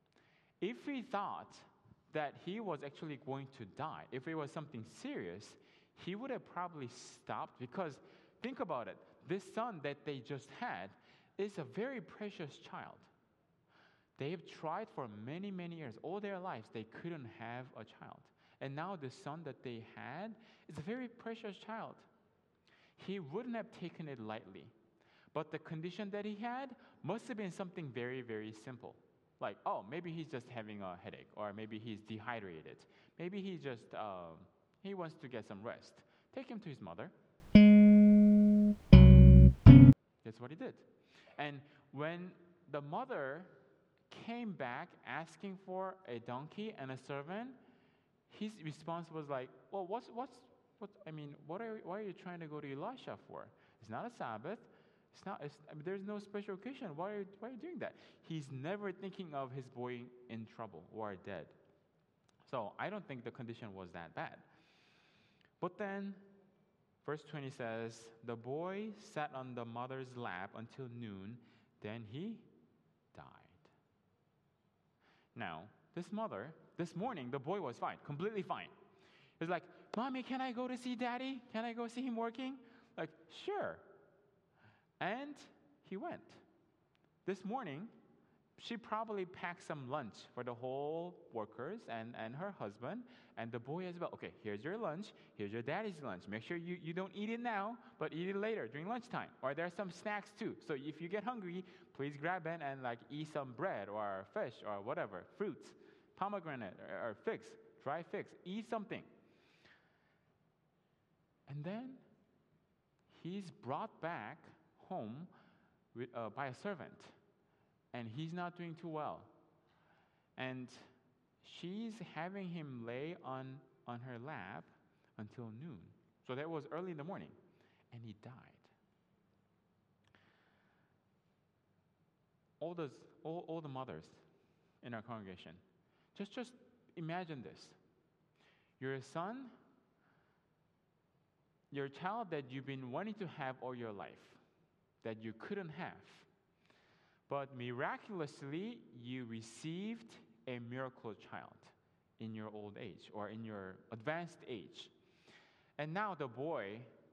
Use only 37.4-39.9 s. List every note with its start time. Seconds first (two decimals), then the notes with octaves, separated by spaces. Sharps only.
37.55 G#3
38.93 C2 F#3
39.66 G1 C3 B3 C#4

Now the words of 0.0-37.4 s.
If he thought that he was actually going to die, if it was something serious, he would have probably stopped because think about it. This son that they just had is a very precious child. They've tried for many, many years, all their lives, they couldn't have a child. And now the son that they had is a very precious child. He wouldn't have taken it lightly. But the condition that he had must have been something very, very simple. Like, oh, maybe he's just having a headache, or maybe he's dehydrated. Maybe he just, uh, he wants to get some rest. Take him to his mother.